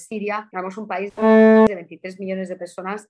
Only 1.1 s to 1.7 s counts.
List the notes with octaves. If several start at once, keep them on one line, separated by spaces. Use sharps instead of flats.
A3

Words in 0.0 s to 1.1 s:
Siria, tenemos un país